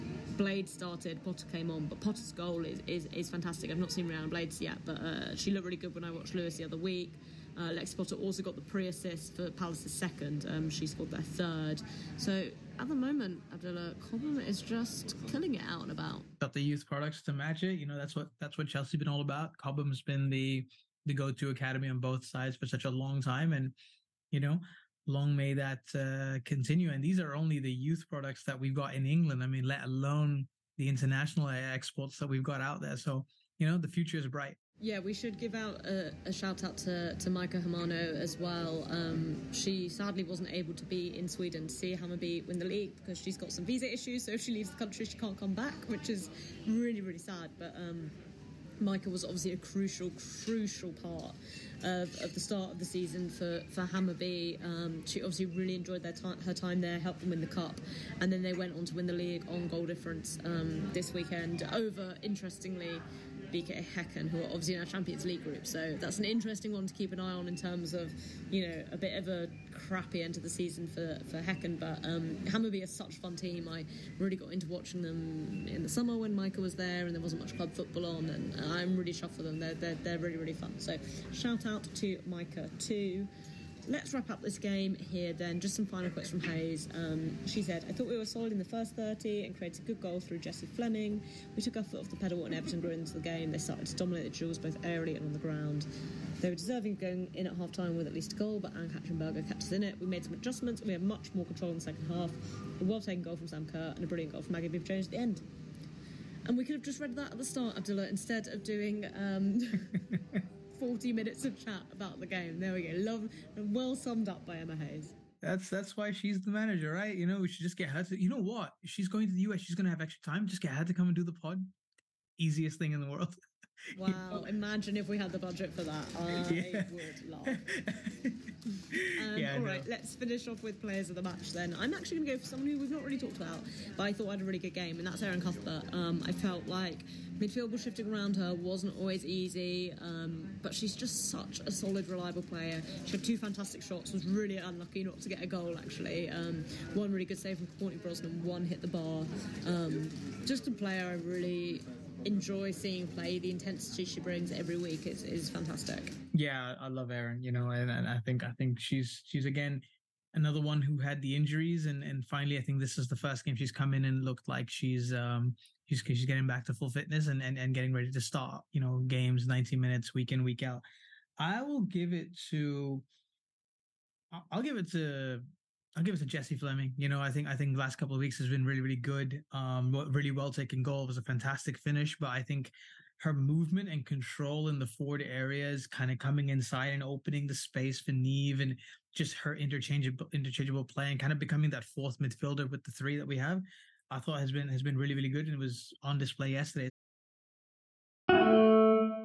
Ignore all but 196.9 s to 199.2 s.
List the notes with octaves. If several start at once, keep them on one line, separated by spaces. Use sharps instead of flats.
F#4
E4
A3